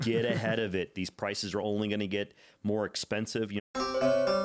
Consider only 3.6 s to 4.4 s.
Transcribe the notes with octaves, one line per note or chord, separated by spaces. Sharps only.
C4 G4
C5
C3 C#5
G3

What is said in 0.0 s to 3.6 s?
get ahead of it. These prices are only going to get more expensive. You